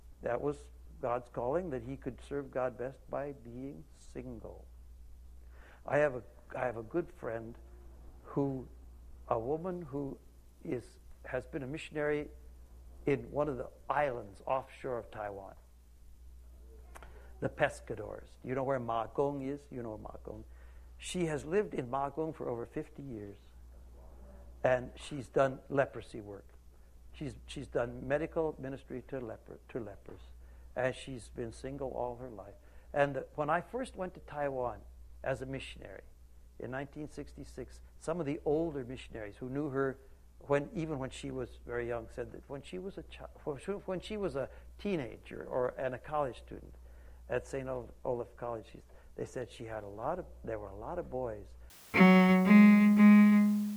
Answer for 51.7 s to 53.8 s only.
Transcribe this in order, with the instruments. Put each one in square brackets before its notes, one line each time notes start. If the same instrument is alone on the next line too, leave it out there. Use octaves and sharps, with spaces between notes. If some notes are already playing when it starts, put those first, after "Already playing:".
[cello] F#3
G#3
G#3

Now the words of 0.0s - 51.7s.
that was God's calling that he could serve God best by being single. I have a I have a good friend who a woman who is has been a missionary in one of the islands offshore of Taiwan. The Pescadores. Do you know where Magong is? You know Magong. She has lived in Magong for over 50 years. And she's done leprosy work. She's, she's done medical ministry to, leper, to lepers as she's been single all her life. And when I first went to Taiwan as a missionary in 1966, some of the older missionaries who knew her when even when she was very young said that when she was a child, when she was a teenager or and a college student at St. Olaf College, they said she had a lot of there were a lot of boys